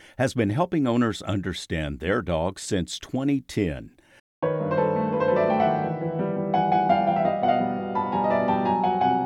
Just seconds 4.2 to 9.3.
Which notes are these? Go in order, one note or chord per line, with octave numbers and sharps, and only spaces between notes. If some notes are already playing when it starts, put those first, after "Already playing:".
D#3 B4 C#5
G2
C5
G2 A4 B4
A3
G2 B4
C5
F#3 A4 B4
D5 E5
A3 G5
E5 F#5
D#3
E3
E3
G3
G3
E3 F#5 G#5
E3 F#5 G#5
G3 F5 G5
E3 F5 G5
E5
G3 D#5 F5
B2 F#5
D#5 F5
G3
B2
B2 A5 B5
G3 G#5 A#5
D#5
B2 D5 E5
G3 G5 A5
F#3 G#5 A#5
F#3 F#5 G#5
C3 F#5 G#5